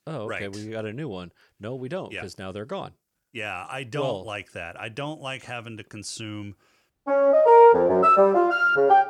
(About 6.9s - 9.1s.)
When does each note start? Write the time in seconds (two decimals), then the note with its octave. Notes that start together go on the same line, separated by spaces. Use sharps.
7.07 C#4
7.33 D#5
7.46 A#4
7.73 F2
7.88 F#2
8.03 E6
8.17 G3
8.35 F4
8.51 F6
8.76 C#3
8.90 G5